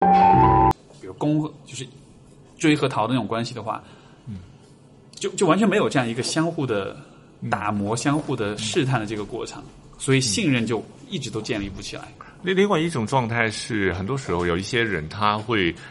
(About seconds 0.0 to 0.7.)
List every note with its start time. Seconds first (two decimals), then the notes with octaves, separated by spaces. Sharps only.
0.01 F#3 G5
0.22 A5
0.32 C2
0.43 B5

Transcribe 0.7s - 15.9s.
比如攻就是追和逃的那种关系的话，嗯，就就完全没有这样一个相互的打磨、相互的试探的这个过程，所以信任就一直都建立不起来。另另外一种状态是，很多时候有一些人他会